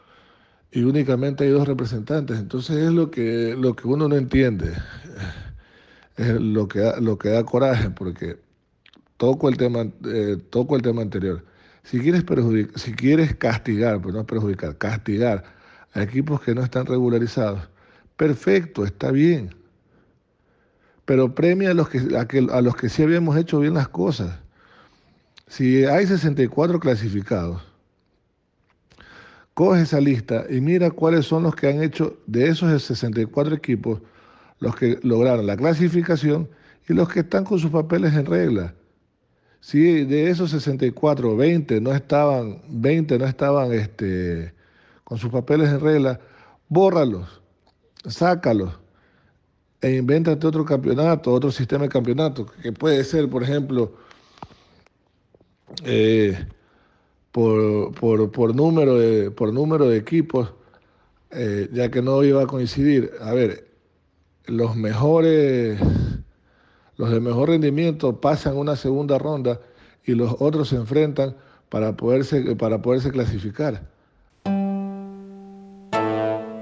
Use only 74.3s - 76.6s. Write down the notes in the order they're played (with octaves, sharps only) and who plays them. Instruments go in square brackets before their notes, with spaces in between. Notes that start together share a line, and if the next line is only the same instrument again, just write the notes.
[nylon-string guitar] G3
[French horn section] A2 [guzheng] A3 A#3 E5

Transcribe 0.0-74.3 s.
Y únicamente hay dos representantes. Entonces es lo que, lo que uno no entiende. Es lo que, da, lo que da coraje, porque toco el tema, eh, toco el tema anterior. Si quieres, si quieres castigar, pues no perjudicar, castigar a equipos que no están regularizados, perfecto, está bien pero premia a los que, a, los que sí habíamos hecho bien las cosas. Si hay 64 clasificados, coge esa lista y mira cuáles son los que han hecho de esos 64 equipos los que lograron la clasificación y los que están con sus papeles en regla. Si de esos 64, 20 no estaban, 20 no estaban este, con sus papeles en regla, bórralos, sácalos e invéntate otro campeonato, otro sistema de campeonato, que puede ser, por ejemplo, eh, por, número de, por número de equipos, eh, ya que no iba a coincidir. A ver, los mejores, los de mejor rendimiento pasan una segunda ronda y los otros se enfrentan para poderse, para poderse clasificar.